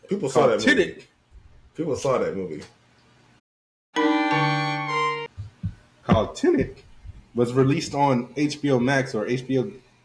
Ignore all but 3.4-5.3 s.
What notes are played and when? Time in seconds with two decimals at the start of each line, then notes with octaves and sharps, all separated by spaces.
3.96 D4 D#4 A#4 G5 B5
4.31 D3 A5 C#6
4.87 A#4 C6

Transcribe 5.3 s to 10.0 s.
called Tenet, was released on HBO Max or HBO